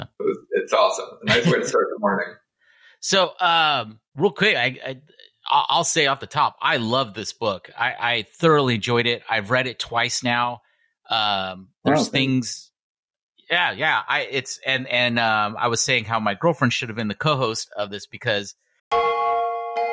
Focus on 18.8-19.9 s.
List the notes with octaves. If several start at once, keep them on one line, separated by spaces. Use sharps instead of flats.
A#4 F5 G#5 C#6
A#4 F5 G#5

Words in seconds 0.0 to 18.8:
It was, it's awesome. A nice way to start the morning. So, um, real quick, I, I I'll say off the top, I love this book. I, I thoroughly enjoyed it. I've read it twice now. Um, there's oh, things, yeah, yeah. I it's and and um, I was saying how my girlfriend should have been the co-host of this because